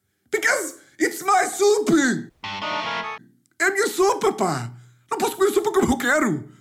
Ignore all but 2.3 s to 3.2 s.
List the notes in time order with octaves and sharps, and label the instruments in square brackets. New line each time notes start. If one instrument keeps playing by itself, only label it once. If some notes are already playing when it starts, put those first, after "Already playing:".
[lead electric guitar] G2
[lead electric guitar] F3 A3 [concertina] D4 D#4
[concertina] A#4 G#5 B5
A4 C#6 D#6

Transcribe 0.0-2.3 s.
Because it's my soup!